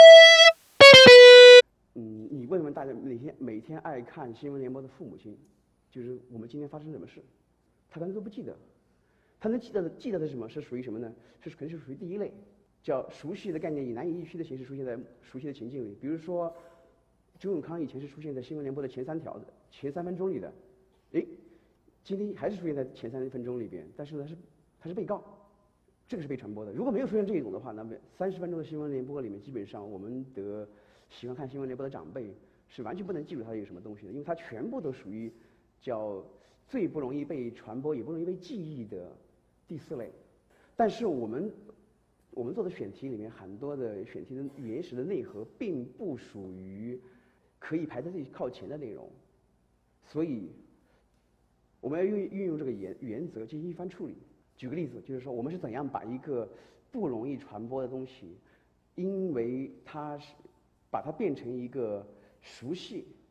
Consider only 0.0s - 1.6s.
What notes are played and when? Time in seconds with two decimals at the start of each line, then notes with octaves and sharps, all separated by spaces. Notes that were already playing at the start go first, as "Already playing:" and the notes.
Already playing: E5
0.81 C#5
0.94 C5
1.07 B4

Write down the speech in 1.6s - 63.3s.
嗯，你问问大家，每天每天爱看新闻联播的父母亲，就是我们今天发生什么事，他可能都不记得。他能记得的记得的什么是属于什么呢？是肯定是属于第一类。叫熟悉的概念以难以预期的形式出现在熟悉的情境里，比如说，周永康以前是出现在新闻联播的前三条的前三分钟里的，诶，今天还是出现在前三分钟里边，但是呢是他是被告，这个是被传播的。如果没有出现这一种的话，那么三十分钟的新闻联播里面，基本上我们的喜欢看新闻联播的长辈是完全不能记住它有什么东西的，因为它全部都属于叫最不容易被传播也不容易被记忆的第四类。但是我们。我们做的选题里面很多的选题的原始的内核，并不属于可以排在最靠前的内容，所以我们要运运用这个原原则进行一番处理。举个例子，就是说我们是怎样把一个不容易传播的东西，因为它是把它变成一个熟悉